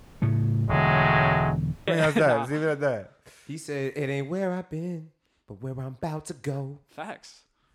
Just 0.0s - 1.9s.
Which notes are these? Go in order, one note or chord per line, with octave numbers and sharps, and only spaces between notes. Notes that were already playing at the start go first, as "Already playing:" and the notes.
A2 C#3 A3
E1 A2 D3 F#3 G#3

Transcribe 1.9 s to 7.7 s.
Yeah. How's that? Let's leave it at that. He said, "It ain't where I've been, but where I'm about to go." Facts.